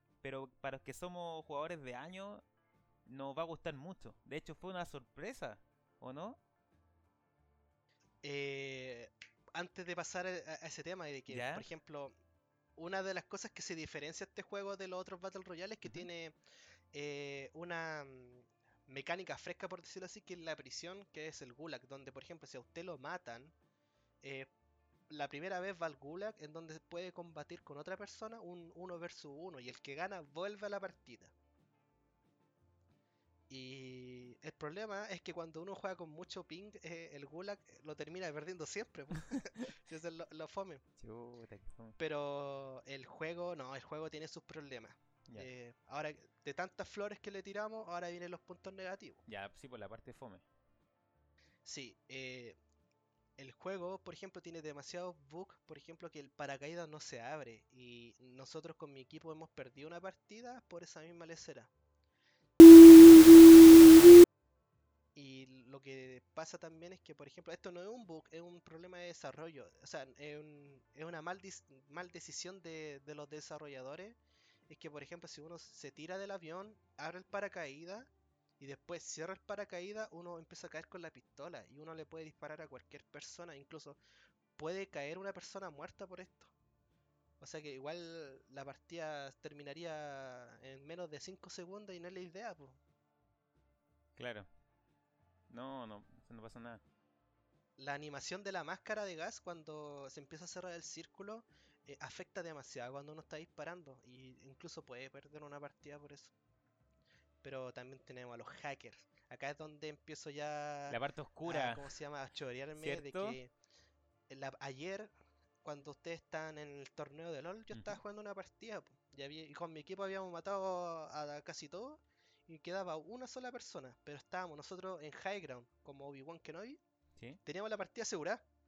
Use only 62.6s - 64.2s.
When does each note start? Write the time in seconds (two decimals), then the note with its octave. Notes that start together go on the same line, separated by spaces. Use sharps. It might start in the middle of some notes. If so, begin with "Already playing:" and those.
Already playing: E4
63.25 E4
64.02 F4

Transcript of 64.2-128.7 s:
Y lo que pasa también es que, por ejemplo, esto no es un bug, es un problema de desarrollo. O sea, es, un- es una mal, decisión de, de los desarrolladores. Es que, por ejemplo, si uno se tira del avión, abre el paracaídas y después cierra el paracaídas, uno empieza a caer con la pistola y uno le puede disparar a cualquier persona. Incluso puede caer una persona muerta por esto. O sea que igual la partida terminaría en menos de 5 segundos y no es la idea, pues. Claro. No, no, no pasa nada. la animación de la máscara de gas cuando se empieza a cerrar el círculo eh, afecta demasiado cuando uno está disparando y incluso puede perder una partida por eso. Pero también tenemos a los hackers. Acá es donde empiezo ya La parte a, oscura. ¿cómo se llama? a chorearme de que la- ayer cuando ustedes están en el torneo de LOL, yo estaba jugando una partida po, y, había- y con mi equipo habíamos matado a, a casi todos y quedaba una sola persona, pero estábamos nosotros en high ground como Obi-Wan Kenobi, ¿Sí? teníamos la partida asegurada